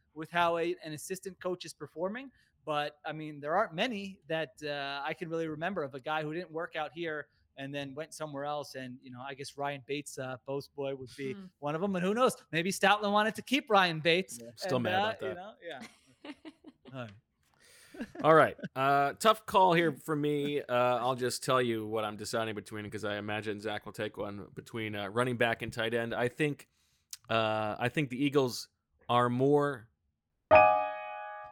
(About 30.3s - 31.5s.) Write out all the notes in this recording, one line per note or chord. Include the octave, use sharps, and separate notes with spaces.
D#5 F#5 G#5 D6 D#7